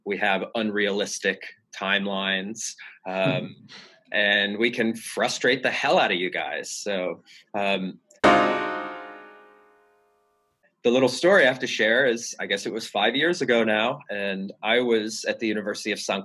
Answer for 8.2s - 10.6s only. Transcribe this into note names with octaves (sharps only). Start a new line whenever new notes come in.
G#3 C4 D4 D#4 F4 F#4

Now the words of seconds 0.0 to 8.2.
We have unrealistic timelines. Um, and we can frustrate the hell out of you guys. So, um,